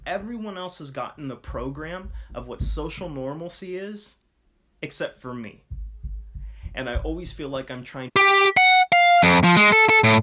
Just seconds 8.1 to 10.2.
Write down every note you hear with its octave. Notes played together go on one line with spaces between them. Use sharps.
G4
F#5
F5
F2
F3
G#3
A4
A4
A2